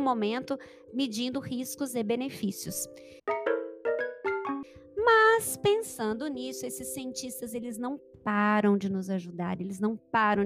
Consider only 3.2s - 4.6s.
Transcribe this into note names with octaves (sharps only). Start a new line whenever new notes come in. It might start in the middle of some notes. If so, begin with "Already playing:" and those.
G#4 E5 A#5 C#7
E4 A4 A#4 C5 C#5
A#4 D5 D#5
B4 G#6
G4 A5 F6 C7
C#4 G#5 C#6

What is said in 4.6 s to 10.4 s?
Mas pensando nisso, esses cientistas eles não param de nos ajudar, eles não param